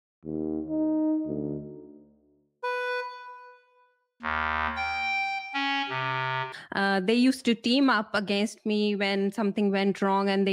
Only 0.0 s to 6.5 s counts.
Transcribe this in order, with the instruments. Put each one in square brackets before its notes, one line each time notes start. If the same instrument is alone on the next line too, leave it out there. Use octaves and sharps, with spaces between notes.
[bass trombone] D#2
D#4
D2
[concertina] B4
[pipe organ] D#2
G5
C#4
C3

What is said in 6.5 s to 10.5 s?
uh, they used to team up against me when something went went wrong and they